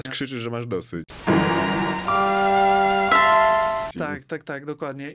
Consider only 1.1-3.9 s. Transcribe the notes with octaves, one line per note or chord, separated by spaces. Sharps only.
G1 F#2 E3 A#5
G3 F5 D6
E5 A5 C6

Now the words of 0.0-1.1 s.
aż krzyczy, że masz dosyć.